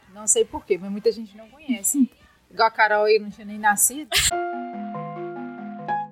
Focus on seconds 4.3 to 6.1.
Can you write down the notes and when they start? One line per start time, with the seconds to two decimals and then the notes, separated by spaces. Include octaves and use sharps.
4.31 F4 F5
4.53 B3
4.73 G#3
4.95 D#3
5.16 F4
5.36 B3
5.58 G#3
5.79 D#3
5.88 G#5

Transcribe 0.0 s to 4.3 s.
Não sei porquê, mas muita gente não conhece. Igual a Carol aí não tinha nem nascido,